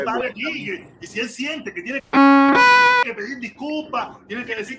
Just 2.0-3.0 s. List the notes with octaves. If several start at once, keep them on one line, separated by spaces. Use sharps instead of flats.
C#4
B4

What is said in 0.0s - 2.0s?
pare aquí. Y, que- y si él siente que tiene